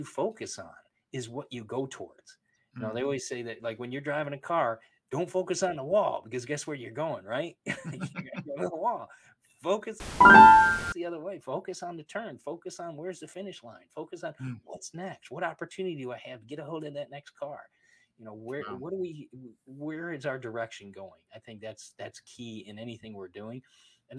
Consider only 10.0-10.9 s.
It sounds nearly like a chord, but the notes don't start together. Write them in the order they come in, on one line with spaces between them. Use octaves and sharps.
B5 F6 G6 A5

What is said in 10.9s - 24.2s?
the other way. Focus on the turn. Focus on where's the finish line. Focus on mm. what's next. What opportunity do I have to get a hold of that next car? You know, where wow. what do we where is our direction going? I think that's that's key in anything we're doing. And